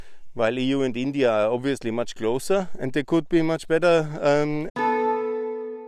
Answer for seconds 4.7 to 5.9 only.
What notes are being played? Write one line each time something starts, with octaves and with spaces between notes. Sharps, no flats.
B3 A4